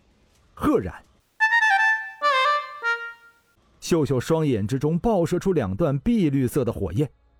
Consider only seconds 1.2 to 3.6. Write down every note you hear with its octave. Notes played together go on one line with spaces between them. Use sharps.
A5
A#5
A5
G5
A5
D5
C5
D5
A#4